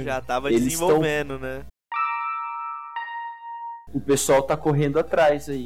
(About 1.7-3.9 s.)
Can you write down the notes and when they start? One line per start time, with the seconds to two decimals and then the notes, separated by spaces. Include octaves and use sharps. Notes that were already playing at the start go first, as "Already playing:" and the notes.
1.92 A#5 D6 E6
2.96 A#5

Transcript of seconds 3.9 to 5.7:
O pessoal tá correndo atrás aí.